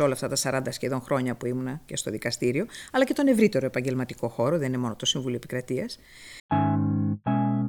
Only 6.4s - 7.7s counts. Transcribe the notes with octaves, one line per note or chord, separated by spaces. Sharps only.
G#2 D#3 G#3 C#4 E5 G#5
B2 G#3 C#4 E5 G#5